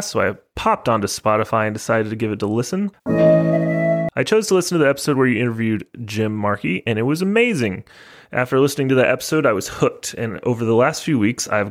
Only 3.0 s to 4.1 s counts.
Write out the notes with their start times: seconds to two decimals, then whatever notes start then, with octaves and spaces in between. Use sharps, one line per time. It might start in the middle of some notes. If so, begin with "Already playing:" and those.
3.06 E3 A3 C#4 D#5
3.52 E5
3.59 D#5
3.67 E5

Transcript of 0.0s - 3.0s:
so I popped onto Spotify and decided to give it a listen.